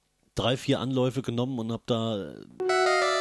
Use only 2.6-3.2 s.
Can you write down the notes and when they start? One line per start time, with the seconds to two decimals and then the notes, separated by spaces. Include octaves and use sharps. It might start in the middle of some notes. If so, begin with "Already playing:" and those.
Already playing: F#4
2.69 E5 F#5
2.86 D#5 F5
3.02 D5 E5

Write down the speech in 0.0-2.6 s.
drei, vier Anläufe genommen und habe da